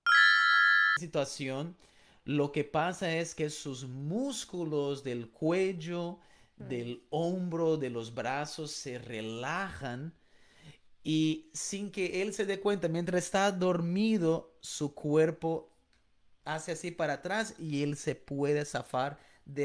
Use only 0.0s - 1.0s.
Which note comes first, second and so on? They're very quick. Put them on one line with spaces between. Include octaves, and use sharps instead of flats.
F6 E6 G#6 B6 A6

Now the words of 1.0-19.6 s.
situación, lo que pasa es que sus músculos del cuello, del hombro, de los brazos se relajan y sin que él se dé cuenta, mientras está dormido, su cuerpo hace así para atrás y él se puede zafar de